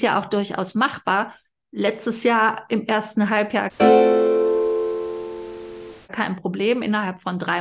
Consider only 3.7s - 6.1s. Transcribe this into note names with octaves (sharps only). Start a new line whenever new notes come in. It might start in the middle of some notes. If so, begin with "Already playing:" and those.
A3 C4 F4 F#4 A4 D5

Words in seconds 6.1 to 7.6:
kein Problem, innerhalb von drei